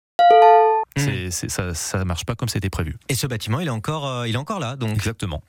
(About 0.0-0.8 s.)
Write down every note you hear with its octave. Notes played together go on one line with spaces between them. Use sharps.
F5
A4
A5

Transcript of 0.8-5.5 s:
Mm. C'est, ça, ça marche pas comme c'était prévu. Et ce bâtiment, il est encore, euh, il est encore là. Donc, Exactement.